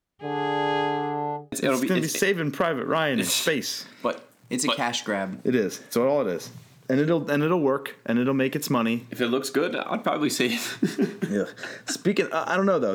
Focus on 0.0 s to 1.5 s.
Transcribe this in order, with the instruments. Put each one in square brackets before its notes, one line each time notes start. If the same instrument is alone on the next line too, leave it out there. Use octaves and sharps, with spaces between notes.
[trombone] D3 [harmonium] D4 [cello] G#4